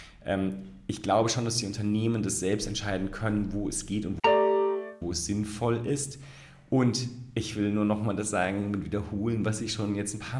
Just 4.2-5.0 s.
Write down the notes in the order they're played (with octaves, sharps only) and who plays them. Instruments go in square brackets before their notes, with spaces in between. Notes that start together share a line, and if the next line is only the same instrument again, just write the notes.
[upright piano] A3 D5 [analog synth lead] G4 [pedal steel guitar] A#5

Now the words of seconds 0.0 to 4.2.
ähm, ich glaube schon, dass die Unternehmen das selbst entscheiden können, wo es geht und